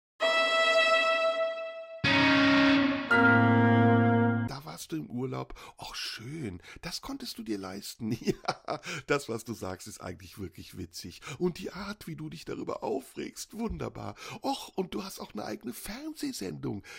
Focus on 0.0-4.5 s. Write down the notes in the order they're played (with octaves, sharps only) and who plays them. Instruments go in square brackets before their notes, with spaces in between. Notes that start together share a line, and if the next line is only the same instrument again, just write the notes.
[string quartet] E5 E6
[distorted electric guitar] C#4 D#4
[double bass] A2 [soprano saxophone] A#3 [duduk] C4 [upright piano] F6 B6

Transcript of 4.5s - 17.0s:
Da warst du im Urlaub? Ach, schön. Das konntest du dir leisten. Ja, das, was du sagst, ist eigentlich wirklich witzig. Und die Art, wie du dich darüber aufregst, wunderbar. Och, und du hast auch eine eigene Fan Fernsehsendung